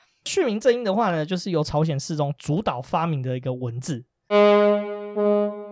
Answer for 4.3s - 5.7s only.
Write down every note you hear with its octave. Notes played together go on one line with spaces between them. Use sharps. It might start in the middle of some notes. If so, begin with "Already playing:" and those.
Already playing: G#3
G#3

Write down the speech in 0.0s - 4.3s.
训民正音的话呢，就是由朝鲜世宗主导发明的一个文字。